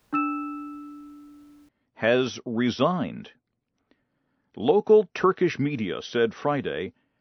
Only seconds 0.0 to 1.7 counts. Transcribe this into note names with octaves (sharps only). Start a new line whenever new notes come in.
D4 E6 E7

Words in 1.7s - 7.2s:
has resigned. Local Turkish media said Friday